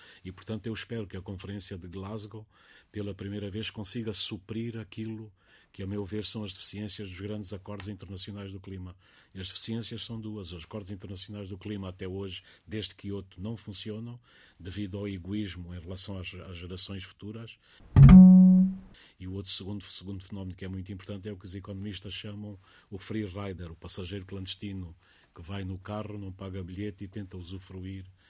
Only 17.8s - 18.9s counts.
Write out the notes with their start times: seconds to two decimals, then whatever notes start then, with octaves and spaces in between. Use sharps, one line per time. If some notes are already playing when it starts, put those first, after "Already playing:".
17.96 C#3
18.03 A#3
18.09 F#3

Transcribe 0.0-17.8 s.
E, portanto, eu espero que a Conferência de Glasgow, pela primeira vez, consiga suprir aquilo que, a meu ver, são as deficiências dos grandes acordos internacionais do clima. E as deficiências são duas. Os acordos internacionais do clima, até hoje, desde Kyoto, não funcionam, devido ao egoísmo em relação às, às gerações futuras.